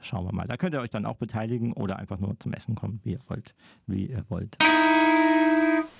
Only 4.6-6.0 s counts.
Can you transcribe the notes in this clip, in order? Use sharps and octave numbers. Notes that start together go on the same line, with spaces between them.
D#4 E4